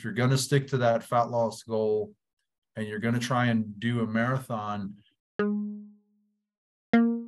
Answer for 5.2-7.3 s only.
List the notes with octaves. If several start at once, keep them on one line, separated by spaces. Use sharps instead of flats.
G#3
A#3